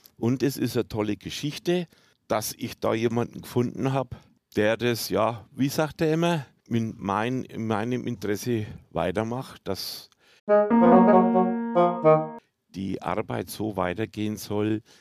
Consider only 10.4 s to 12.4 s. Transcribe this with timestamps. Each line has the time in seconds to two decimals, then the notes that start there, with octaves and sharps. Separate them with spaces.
10.49 G#3
10.70 A#3
10.82 F3 B3
10.92 F#3 A#3
11.07 G#3
11.12 F#3
11.34 F#3
11.76 F3
12.05 D#3